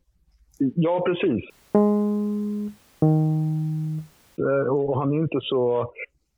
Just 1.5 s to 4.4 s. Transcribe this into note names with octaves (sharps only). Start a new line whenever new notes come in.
G#3
D#3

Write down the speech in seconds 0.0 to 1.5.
Ja, precis.